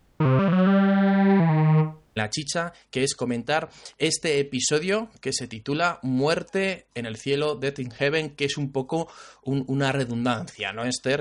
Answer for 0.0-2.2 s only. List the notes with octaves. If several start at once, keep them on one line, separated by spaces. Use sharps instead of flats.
D#3
C3
G3
E3
F#3
G3
E3
D#3